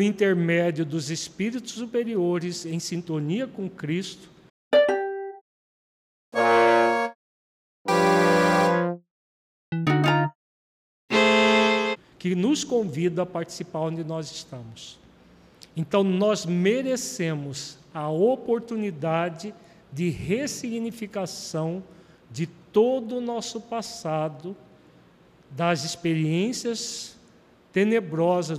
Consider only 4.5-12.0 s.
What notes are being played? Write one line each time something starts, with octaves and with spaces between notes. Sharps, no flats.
D5
G4
A#2 A#3 C#5 C#6
G2 F3 G4 B4 C#5
E3
D3 D#4 F#4
D#4 F4 A#5
A3 G#4 C5